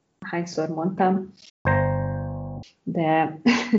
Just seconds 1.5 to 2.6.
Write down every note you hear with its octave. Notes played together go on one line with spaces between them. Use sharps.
G1 C5 A#5